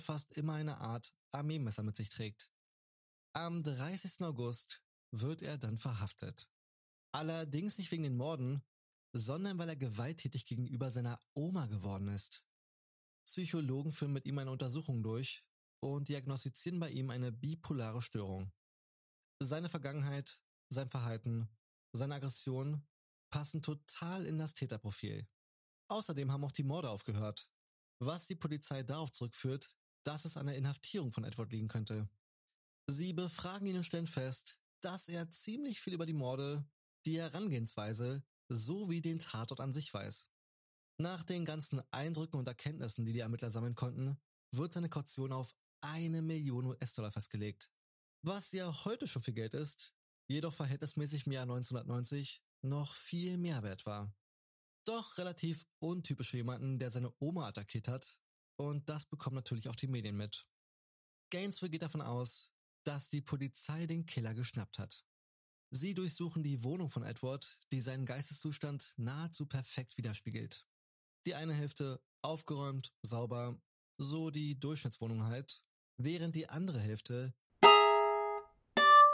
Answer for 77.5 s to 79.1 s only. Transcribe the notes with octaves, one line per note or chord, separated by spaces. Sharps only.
G#4 E5 A#5 D#6
D5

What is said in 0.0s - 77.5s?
fast immer eine Art Armeemesser mit sich trägt. Am 30. August wird er dann verhaftet. Allerdings nicht wegen den Morden, sondern weil er gewalttätig gegenüber seiner Oma geworden ist. Psychologen führen mit ihm eine Untersuchung durch und diagnostizieren bei ihm eine bipolare Störung. Seine Vergangenheit, sein Verhalten, seine Aggression passen total in das Täterprofil. Außerdem haben auch die Morde aufgehört, was die Polizei darauf zurückführt, dass es an der Inhaftierung von Edward liegen könnte. Sie befragen ihn und stellen fest, dass er ziemlich viel über die Morde, die Herangehensweise sowie den Tatort an sich weiß. Nach den ganzen Eindrücken und Erkenntnissen, die die Ermittler sammeln konnten, wird seine Kaution auf eine Million US-Dollar festgelegt. Was ja heute schon viel Geld ist, jedoch verhältnismäßig im Jahr 1990 noch viel mehr wert war. Doch relativ untypisch für jemanden, der seine Oma attackiert hat, und das bekommen natürlich auch die Medien mit. Gainesville geht davon aus, dass die Polizei den Killer geschnappt hat. Sie durchsuchen die Wohnung von Edward, die seinen Geisteszustand nahezu perfekt widerspiegelt. Die eine Hälfte aufgeräumt, sauber, so die Durchschnittswohnung halt, während die andere Hälfte